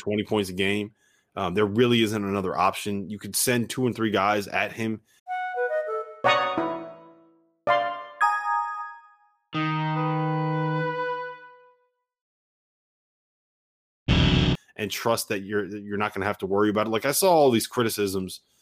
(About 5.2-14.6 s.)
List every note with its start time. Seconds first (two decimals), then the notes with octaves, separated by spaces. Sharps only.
5.28 F#5
5.56 B4
5.69 D#5
5.87 A4
6.24 C#5 D5 F#5 A#5 C#6 D#6
6.58 E4
7.67 D5 F5 C6
8.21 G#5 A#5 D#6 G#6
9.55 D#3 D#4
9.96 B4
14.09 E1 C2 F2 D3 F#3